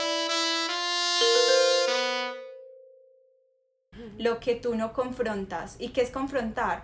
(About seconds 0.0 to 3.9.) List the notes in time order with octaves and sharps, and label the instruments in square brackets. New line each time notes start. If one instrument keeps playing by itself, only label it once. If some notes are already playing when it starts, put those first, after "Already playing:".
Already playing: [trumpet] E4 [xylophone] D5
[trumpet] E4
F4
[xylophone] A#4
B4
C5
[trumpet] B3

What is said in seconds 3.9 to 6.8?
Lo que tú no confrontas, ¿y qué es confrontar?